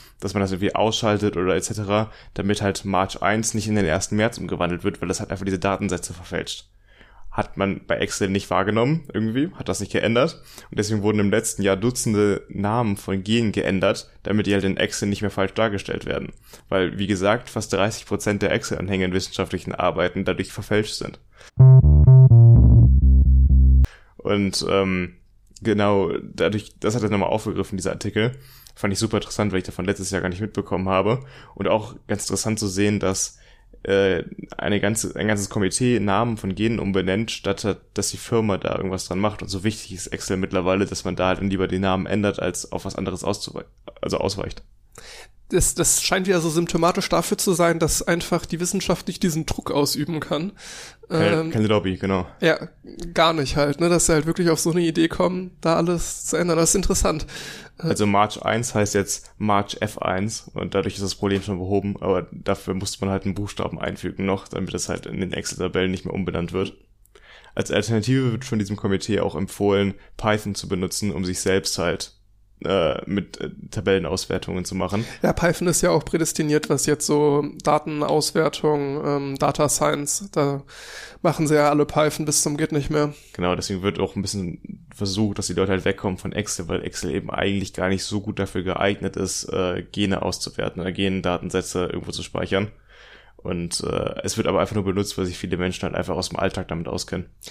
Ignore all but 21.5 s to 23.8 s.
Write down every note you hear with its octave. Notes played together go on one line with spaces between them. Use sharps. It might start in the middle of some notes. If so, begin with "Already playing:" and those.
C3
D2
C3
A#2
C2
C2
C2
C2
C2